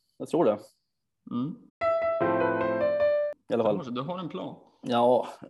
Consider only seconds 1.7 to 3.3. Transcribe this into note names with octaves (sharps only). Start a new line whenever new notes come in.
E5
E5
A2 F3 A3 C4 C5
B4
C5
D5
D5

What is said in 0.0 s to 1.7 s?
jag tror det Mm.